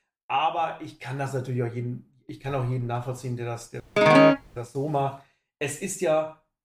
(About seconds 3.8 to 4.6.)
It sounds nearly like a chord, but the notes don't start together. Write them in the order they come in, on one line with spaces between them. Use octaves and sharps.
G#3 D#4 D#3 B3 C#4